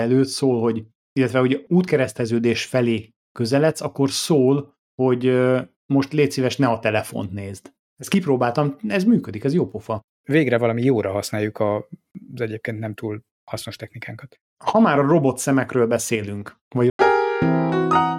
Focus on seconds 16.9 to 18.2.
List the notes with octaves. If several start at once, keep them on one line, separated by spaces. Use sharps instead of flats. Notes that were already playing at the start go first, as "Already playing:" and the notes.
G4 G#4 A#4
E3 C4 E4
F#4
F#5 A#5 D#6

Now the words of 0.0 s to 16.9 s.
előtt szól, hogy, illetve hogy útkereszteződés felé közeledsz, akkor szól, hogy most légy szíves, ne a telefont nézd. Ezt kipróbáltam, ez működik, ez jó pofa végre valami jóra használjuk az egyébként nem túl hasznos technikánkat. Ha már a robot szemekről beszélünk, vagy